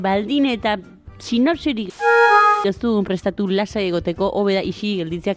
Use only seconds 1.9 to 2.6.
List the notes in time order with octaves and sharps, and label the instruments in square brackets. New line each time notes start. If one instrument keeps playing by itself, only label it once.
[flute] A#4 [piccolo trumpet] G#5
[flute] G#4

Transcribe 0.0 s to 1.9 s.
baldin eta sinopsirik